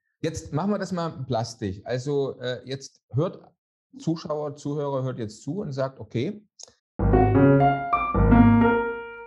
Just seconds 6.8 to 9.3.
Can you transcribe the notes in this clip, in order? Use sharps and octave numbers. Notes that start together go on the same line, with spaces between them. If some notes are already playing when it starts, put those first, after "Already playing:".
G#1
F#4
C#3
F5
D6
G#1
A#3
A#4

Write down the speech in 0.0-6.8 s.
Jetzt machen wir das mal plastisch. Also äh, jetzt hört Zuschauer, Zuhörer hört jetzt zu und sagt, okay,